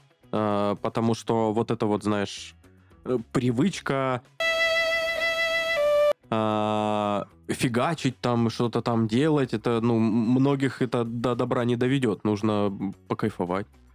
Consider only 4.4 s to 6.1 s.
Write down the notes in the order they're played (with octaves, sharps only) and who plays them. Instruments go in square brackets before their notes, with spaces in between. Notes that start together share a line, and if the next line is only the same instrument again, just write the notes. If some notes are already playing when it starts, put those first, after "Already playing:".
Already playing: [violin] E5
E5
D5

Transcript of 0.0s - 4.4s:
А, потому что вот это вот, знаешь, э, привычка